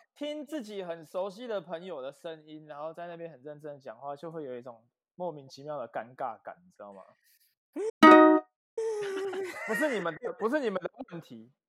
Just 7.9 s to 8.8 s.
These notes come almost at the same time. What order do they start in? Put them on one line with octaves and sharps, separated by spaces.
D#4 F#4 D#5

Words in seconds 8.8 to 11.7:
不是你们的，不是你们的问题，